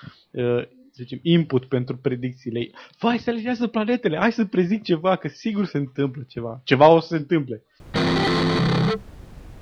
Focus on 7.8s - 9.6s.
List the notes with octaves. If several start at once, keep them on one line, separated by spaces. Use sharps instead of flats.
G2 E3 A3 C4 F4 A#4
A#4
G4
G2 E3 A3 C4 F4 A4
C3 E3 G3